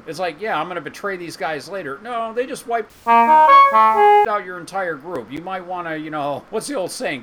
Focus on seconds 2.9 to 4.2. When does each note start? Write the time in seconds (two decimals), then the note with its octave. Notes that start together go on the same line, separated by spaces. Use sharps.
3.07 A#3
3.28 D#4
3.48 C#5
3.73 A3
3.95 G#4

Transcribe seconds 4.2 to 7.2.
out your entire group. You might want to, you know, what's the old saying?